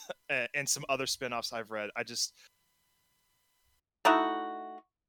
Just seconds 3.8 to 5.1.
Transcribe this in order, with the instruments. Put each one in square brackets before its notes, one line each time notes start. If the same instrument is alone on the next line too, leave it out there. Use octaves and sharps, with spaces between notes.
[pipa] A3 D#4 E4 F#4